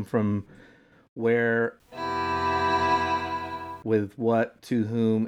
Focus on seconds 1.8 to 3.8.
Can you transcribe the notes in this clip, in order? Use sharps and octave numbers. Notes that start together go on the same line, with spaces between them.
F2 C3 B3 E4